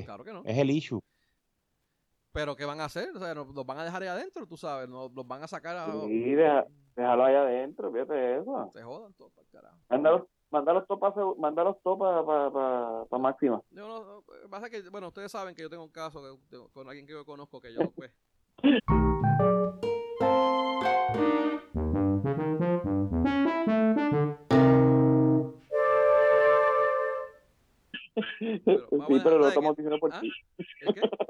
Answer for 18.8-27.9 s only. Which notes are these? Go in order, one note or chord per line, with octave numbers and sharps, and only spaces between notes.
B1 D#3 A3 G4 A#5 C#6
A#2 D3 G#3 G5
F#3 G#4 D5
A#4
C4 A#4 F5 A5 C6
F#4 G#4 C5 F#5
A#3 D4 D#4 F#4
D#2
G2
C#3
D#3
F3
G2
E2
C#4
E4
A3
D4
D3
C3 D#3
A4 C5 D5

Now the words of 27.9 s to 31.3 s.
Pero, sí, pero lo estamos diciendo por ¿Ah? ti. ¿El qué?